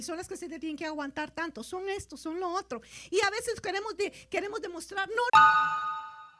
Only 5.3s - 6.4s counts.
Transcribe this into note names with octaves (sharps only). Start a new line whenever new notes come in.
A5 D#6 F#6